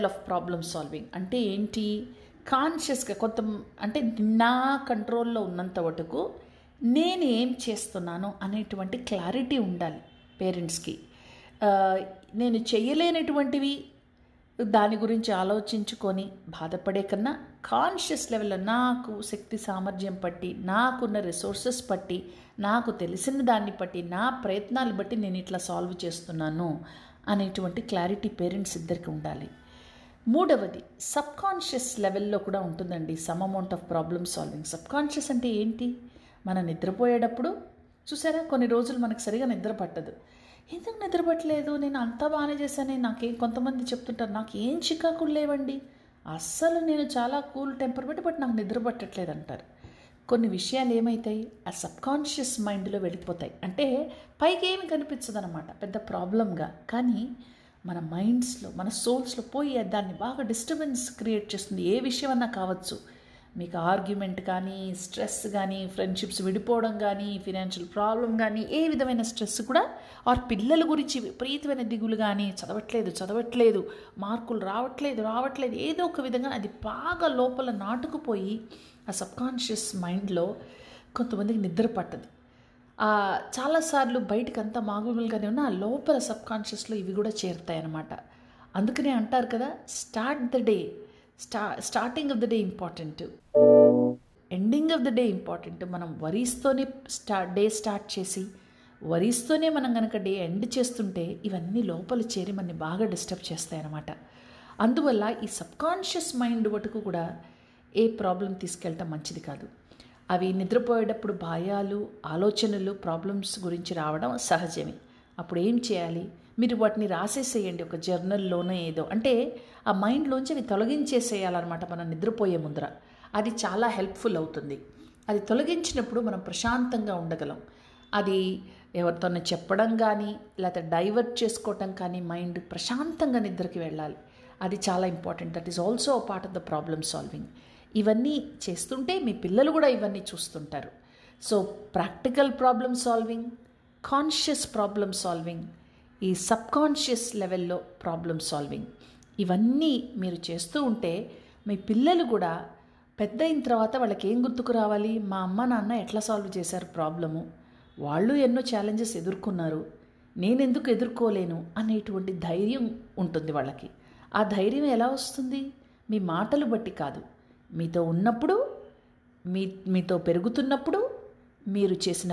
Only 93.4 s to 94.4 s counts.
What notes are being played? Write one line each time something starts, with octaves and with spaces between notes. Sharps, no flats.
B2 B3 D4 A4 D5